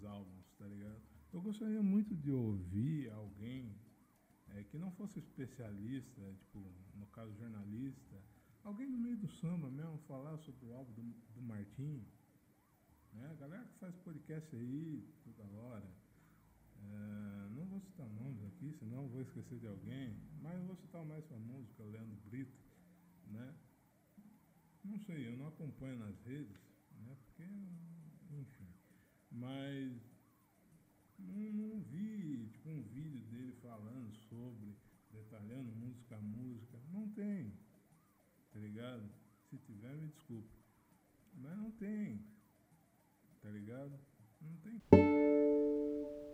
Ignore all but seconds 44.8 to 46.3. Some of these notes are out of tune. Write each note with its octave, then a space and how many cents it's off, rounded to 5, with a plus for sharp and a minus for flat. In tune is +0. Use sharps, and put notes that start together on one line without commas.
D4 +0 A4 +0